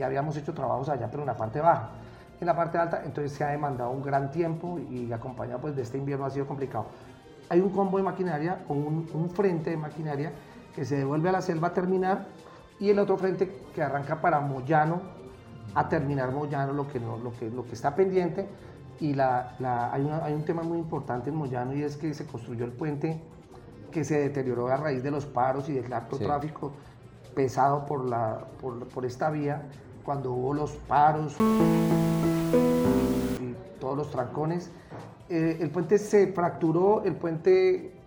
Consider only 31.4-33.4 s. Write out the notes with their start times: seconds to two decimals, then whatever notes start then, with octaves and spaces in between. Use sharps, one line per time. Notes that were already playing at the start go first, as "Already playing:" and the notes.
Already playing: A3
31.60 E3
31.91 E3
32.23 E4
32.53 B3
32.85 C2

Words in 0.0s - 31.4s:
ya habíamos hecho trabajos allá, pero en la parte baja en la parte alta, entonces se ha demandado un gran tiempo y acompañado pues de este invierno ha sido complicado. Hay un combo de maquinaria con un, un, frente de maquinaria que se devuelve a la selva a terminar y el otro frente que arranca para Moyano a terminar Moyano, lo que, no, lo que, lo que está pendiente. Y la, la, hay, una, hay un tema muy importante en Moyano y es que se construyó el puente que se deterioró a raíz de los paros y del alto sí. tráfico pesado por, la, por, por esta vía cuando hubo los paros